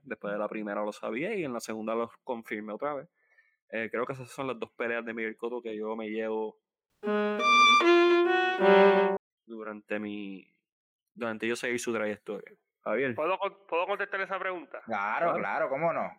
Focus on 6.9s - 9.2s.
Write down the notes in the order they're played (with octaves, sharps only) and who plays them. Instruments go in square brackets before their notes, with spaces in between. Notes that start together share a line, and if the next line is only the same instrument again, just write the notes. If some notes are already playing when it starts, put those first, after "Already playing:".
[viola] G#3
D6
F4
F#4
F#3 G3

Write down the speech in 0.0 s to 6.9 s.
Después de la primera lo sabía y en la segunda lo confirmé otra vez. Eh, creo que esas son las dos peleas de Miguel Cotto que yo me llevo